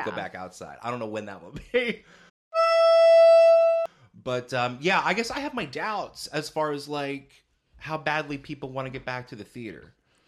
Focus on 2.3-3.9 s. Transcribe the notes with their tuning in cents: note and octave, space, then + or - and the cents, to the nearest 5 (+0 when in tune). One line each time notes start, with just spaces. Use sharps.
E5 +10